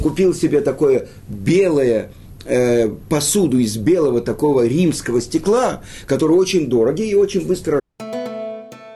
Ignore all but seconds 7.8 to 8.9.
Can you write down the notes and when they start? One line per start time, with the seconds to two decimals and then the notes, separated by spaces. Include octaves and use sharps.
8.00 A3
8.13 B3
8.26 A3
8.72 A3